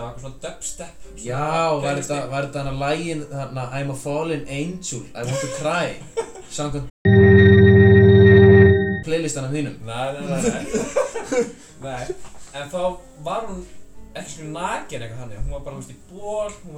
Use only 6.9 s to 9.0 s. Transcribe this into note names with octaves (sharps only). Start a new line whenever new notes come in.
F#2 A2 D#3 G3 G4 A#6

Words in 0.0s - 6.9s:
var eitthvað svona dubstep. svona já, var þetta, hann að lægin þarna I'm a fallen angel, I want to cry samkvæmt